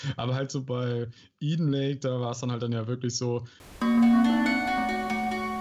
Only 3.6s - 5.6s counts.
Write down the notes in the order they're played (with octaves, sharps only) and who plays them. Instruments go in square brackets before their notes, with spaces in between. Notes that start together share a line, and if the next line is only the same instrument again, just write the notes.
[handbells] A#3 [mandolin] F#4
[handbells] A#3 [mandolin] F#4
[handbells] C4
[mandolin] D4
[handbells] D#4
[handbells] C4 [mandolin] F#5
[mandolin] F#4
[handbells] A3
[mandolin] F#4
[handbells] A3 [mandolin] F#4
[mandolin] F#4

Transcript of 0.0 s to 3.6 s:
aber halt so bei Eden Lake, da war es dann halt dann ja wirklich so,